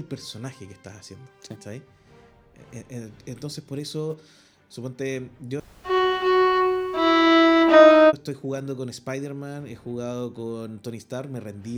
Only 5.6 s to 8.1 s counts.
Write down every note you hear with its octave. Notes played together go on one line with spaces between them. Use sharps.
F#4
F#4
E4
D#4